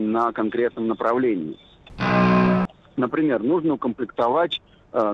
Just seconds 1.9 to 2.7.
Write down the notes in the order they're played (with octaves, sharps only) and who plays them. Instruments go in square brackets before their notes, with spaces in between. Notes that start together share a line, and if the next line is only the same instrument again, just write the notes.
[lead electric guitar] B1